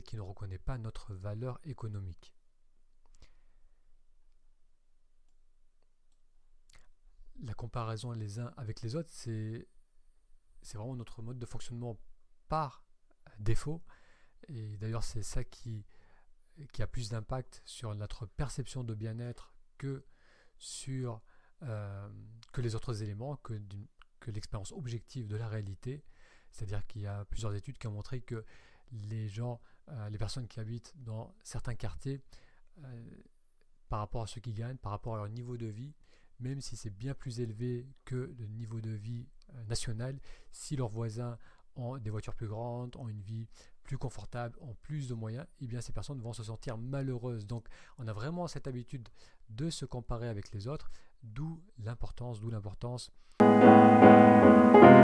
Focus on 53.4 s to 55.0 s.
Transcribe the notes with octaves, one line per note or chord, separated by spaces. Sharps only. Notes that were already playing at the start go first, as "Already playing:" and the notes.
Already playing: A2 G#3 B3 G#4
A2 G#3 B3
A2 G#3 B3
A2 G#3 B3
G#4
C3 G#3 B3 F4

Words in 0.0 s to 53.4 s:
qui ne reconnaît pas notre valeur économique. La comparaison les uns avec les autres, c'est vraiment notre mode de fonctionnement par défaut. Et d'ailleurs, c'est ça qui, qui a plus d'impact sur notre perception de bien-être que sur euh, que les autres éléments, que, l'expérience objective de la réalité. C'est-à-dire qu'il y a plusieurs études qui ont montré que les gens, euh, les personnes qui habitent dans certains quartiers, euh, par rapport à ce qu'ils gagnent, par rapport à leur niveau de vie, même si c'est bien plus élevé que le niveau de vie national, si leurs voisins ont des voitures plus grandes, ont une vie plus confortable, ont plus de moyens, eh bien ces personnes vont se sentir malheureuses. Donc on a vraiment cette habitude de se comparer avec les autres, d'où l'importance, d'où l'importance